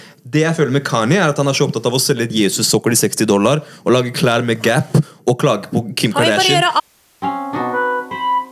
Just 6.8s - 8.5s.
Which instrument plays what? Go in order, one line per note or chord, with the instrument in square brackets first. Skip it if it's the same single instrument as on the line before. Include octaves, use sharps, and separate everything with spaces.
[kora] C4 C#4 F5
[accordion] B2 [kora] D4 D#4 F#4
[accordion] B4
[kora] C5 [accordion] B5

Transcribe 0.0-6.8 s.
Det jeg føler med Kanye, er at han er så opptatt av å selge et Jesus-sokker til 60 dollar, og lage klær med Gap, og klage på Kim Kardashian.